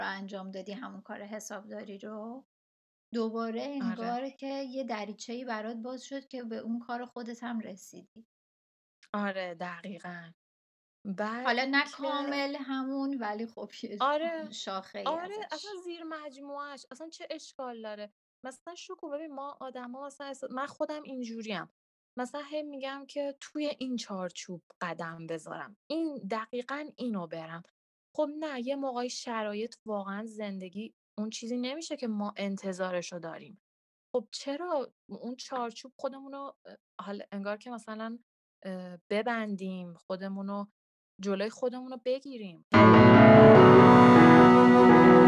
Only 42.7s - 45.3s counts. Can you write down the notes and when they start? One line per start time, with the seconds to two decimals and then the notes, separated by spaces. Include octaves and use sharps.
42.73 A2 G#3
42.82 F#3
42.91 B2 E3
43.00 F#3
43.14 C#3 A3
43.35 D3
43.54 F#3 B3
43.75 F#3
44.16 E3
44.36 F#3
44.77 F#3
44.89 E3
45.02 F#3